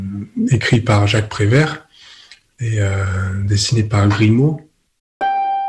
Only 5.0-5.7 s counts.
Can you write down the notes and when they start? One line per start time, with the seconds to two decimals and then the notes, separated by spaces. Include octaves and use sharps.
5.21 G5